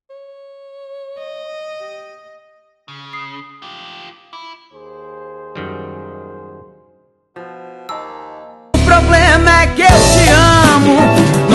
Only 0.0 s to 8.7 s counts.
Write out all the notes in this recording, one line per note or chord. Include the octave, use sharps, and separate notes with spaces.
C#5
D#5
G4
C#3
D#6 C7
F4 G4
E4 D6
D#2 G#4 C5
F#2 D#3 G3
B2 F3
D#2 A#3 D#5 G#5 A5 E6